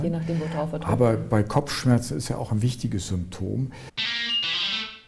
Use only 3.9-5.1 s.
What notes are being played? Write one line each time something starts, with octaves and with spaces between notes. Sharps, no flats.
A3
A#3
E3
F3
G3
A3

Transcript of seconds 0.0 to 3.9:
Je nachdem, wo drauf wird. Aber bei Kopfschmerzen ist ja auch ein wichtiges Symptom.